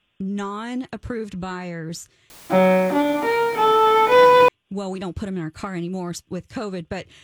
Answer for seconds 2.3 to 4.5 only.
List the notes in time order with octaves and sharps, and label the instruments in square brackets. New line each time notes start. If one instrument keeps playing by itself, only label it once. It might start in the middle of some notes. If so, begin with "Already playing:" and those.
[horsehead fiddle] F#3
D4
A#4
A4
B4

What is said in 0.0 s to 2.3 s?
non approved buyers.